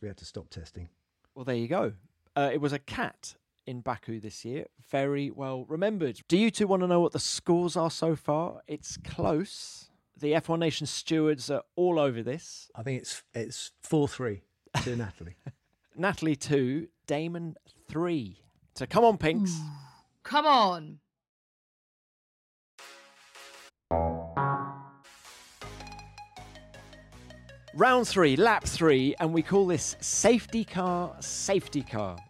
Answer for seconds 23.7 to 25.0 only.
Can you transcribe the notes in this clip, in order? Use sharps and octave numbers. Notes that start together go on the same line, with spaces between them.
E2
C#3 F#3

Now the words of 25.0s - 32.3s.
Round three, lap three, and we call this safety car, safety car.